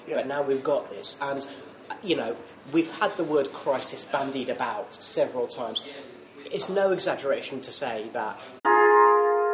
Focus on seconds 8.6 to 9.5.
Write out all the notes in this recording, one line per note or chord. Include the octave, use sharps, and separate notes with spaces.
F4 G#4 A#4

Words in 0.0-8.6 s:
But now we've got this, and you know, we've had the word crisis bandied about several times. It's no exaggeration to say that